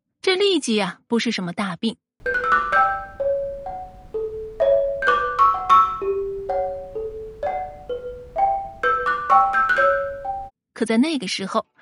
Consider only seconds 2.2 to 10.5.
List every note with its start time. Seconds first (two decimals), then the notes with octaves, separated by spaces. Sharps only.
2.26 B4 G6
2.34 F#6
2.44 E6
2.52 D6 F#6
2.72 D5 G5 E6 G6
3.20 C#5
3.66 F#5
4.14 A4
4.60 C#5 E5
5.02 G6
5.07 B4 D6 F#6
5.39 C#6 E6
5.54 F#5
5.70 C#6 E6
6.02 G4
6.49 C#5 F#5
6.95 A4
7.43 D5 F#5
7.89 B4
8.36 E5 G5
8.83 B4 E6 G6
9.06 D6 F#6
9.30 D5 G5 C#6 E6
9.53 E6 G6
9.69 F#6
9.77 C#5 E6 G6
10.25 G5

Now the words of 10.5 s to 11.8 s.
可在那个时候。